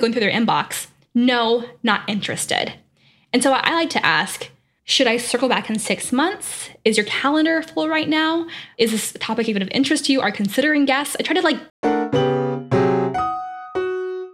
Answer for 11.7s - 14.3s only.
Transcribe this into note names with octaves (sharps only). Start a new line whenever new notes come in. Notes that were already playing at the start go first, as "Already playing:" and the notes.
A3 D4 A4 A#4 F#5
C#3 B3 G4 F#7
C3 F#3 G4 G#4
F#5 D#6
F#4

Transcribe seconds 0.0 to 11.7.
going through their inbox, no, not interested. And so I like to ask, should I circle back in six months? Is your calendar full right now? Is this topic even of interest to you? Are considering guests? I try to like